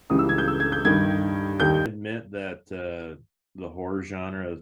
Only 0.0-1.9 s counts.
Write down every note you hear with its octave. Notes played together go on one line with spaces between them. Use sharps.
C#2 C#3 E3 G3 D#6
E6
G#6
G6
E6
G#6
G6
G2 D#3 G3 G#6
D#2 D#3 G3 G6